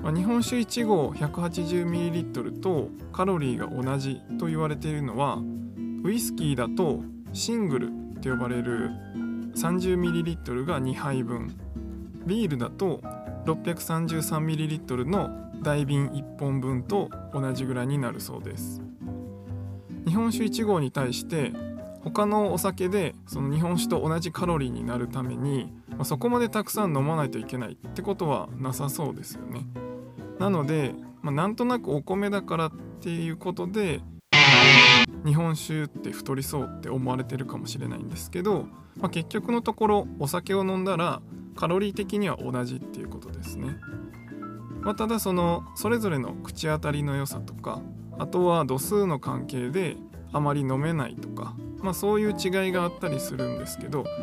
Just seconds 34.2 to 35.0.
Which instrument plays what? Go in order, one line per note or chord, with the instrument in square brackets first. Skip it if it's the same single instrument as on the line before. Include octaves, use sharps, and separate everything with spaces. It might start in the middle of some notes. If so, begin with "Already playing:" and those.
[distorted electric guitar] D3
C#3
B2
C#3
B2